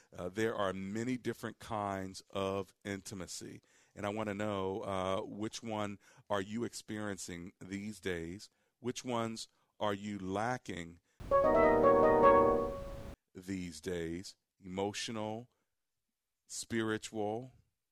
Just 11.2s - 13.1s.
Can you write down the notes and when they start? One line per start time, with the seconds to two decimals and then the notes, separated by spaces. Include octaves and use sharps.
11.31 C#5
11.43 A#2 G3 B3 D#4 A#4 D#5
11.55 E5
11.63 D#5
11.83 C#5
12.03 D#5
12.23 C#5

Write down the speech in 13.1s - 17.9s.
these days? Emotional, spiritual,